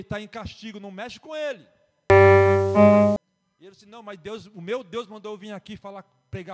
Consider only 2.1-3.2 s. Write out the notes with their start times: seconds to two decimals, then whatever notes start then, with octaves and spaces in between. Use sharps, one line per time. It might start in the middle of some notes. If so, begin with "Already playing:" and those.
Already playing: G2 G3
2.75 G#2 G#3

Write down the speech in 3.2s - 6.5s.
E ele disse: Não, mas Deus, o meu Deus mandou eu vir aqui falar, pregar